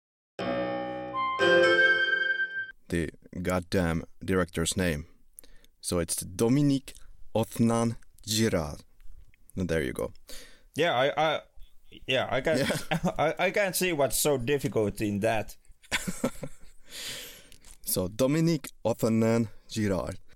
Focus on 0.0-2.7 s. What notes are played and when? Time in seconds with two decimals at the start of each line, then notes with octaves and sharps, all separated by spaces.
0.39 B1
1.14 C6
1.39 G2 F3 G6
1.63 A4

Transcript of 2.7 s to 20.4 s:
the goddamn director's name. So it's Dominique Othnan Girard. There you go. Yeah, I, I yeah, I can I, I can't see what's so difficult in that. So Dominique Othnan Girard